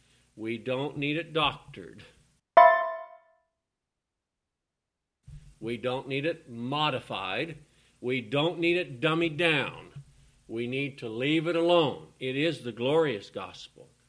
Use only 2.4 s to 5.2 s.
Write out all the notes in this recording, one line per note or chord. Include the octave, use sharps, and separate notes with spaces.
E5 F5 B5 C6 A6 C#7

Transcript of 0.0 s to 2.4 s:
We don't need it doctored.